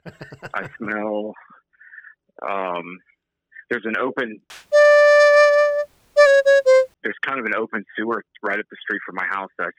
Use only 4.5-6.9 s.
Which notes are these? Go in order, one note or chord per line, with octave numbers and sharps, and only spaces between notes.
D5
D5
C#5
C#5
C5